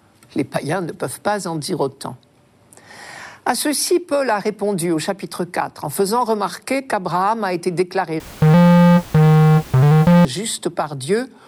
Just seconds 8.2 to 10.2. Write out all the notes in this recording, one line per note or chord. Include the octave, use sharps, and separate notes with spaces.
D#3
F3
D#3
C3
D3
D#3
F3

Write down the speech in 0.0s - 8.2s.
Les païens ne peuvent pas en dire autant. À ceci, Paul a répondu au chapitre 4 en faisant remarquer qu'Abraham a été déclaré